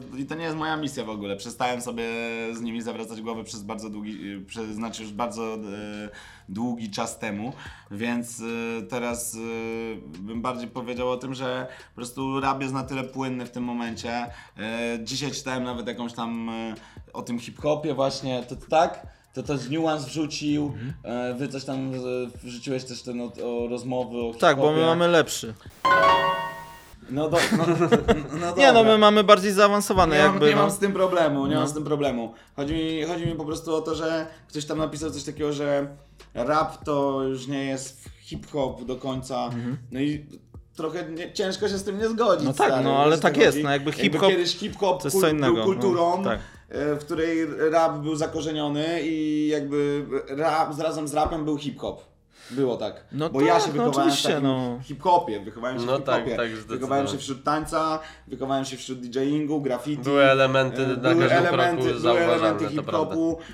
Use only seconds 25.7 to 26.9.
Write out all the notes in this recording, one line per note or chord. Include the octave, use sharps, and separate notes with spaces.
C6
F#6
E5
C#6
A#5